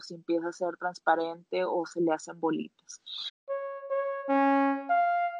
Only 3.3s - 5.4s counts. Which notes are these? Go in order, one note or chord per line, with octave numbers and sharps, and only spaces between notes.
C#5
C#5
C#4
F5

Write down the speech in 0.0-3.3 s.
si empieza a ser transparente, o se le hacen bolitas.